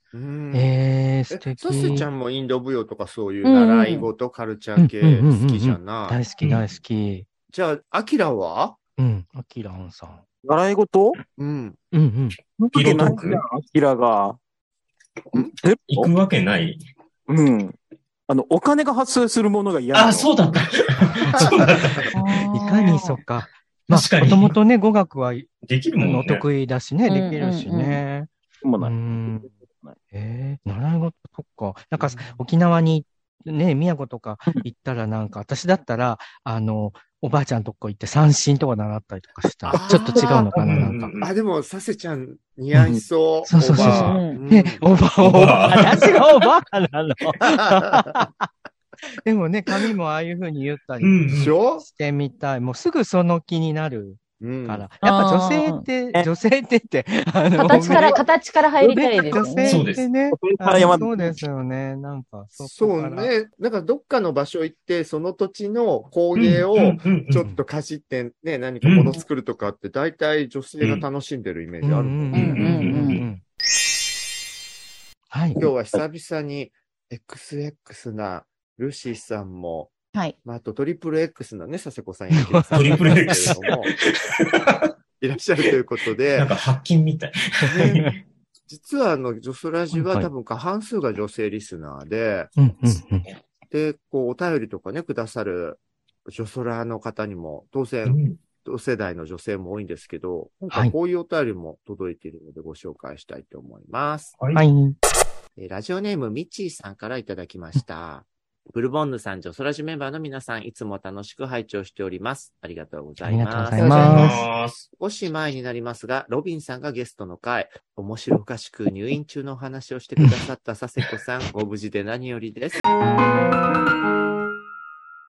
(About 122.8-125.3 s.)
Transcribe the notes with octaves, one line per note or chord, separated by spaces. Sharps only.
G#3 A#5
A#2
B3 C6
F3
B3 E6
D#6
D#3
E6
D#3 F6
G#3